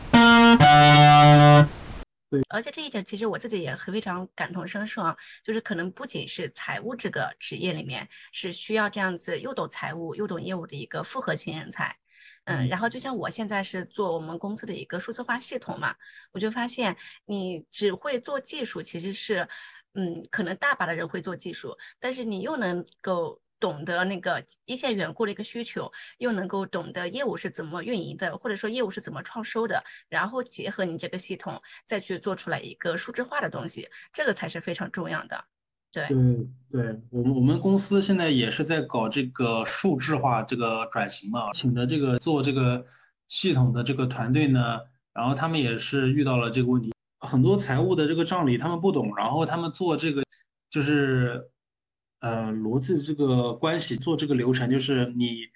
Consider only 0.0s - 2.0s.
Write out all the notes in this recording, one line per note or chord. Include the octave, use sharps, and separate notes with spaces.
A#3
D3 F#5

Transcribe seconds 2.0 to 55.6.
对，而且这一点其实我自己也很非常感同身受啊，就是可能不仅是财务这个职业里面是需要这样子又懂财务又懂业务的一个复合型人才，嗯，然后就像我现在是做我们公司的一个数字化系统嘛，我就发现你只会做技术其实是，嗯，可能大把的人会做技术，但是你又能够。懂得那个一线员工的一个需求，又能够懂得业务是怎么运营的，或者说业务是怎么创收的，然后结合你这个系统，再去做出来一个数字化的东西，这个才是非常重要的。对对对，我们我们公司现在也是在搞这个数字化这个转型嘛，请的这个做这个系统的这个团队呢，然后他们也是遇到了这个问题，很多财务的这个账理他们不懂，然后他们做这个就是。呃，逻辑这个关系做这个流程，就是你